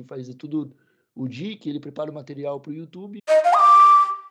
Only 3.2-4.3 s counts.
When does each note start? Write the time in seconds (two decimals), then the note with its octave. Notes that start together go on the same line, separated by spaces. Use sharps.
3.28 D#5
3.44 F5
3.54 D#6
3.59 D6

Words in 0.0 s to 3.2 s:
faz tudo o Dick, ele prepara o material para o YouTube,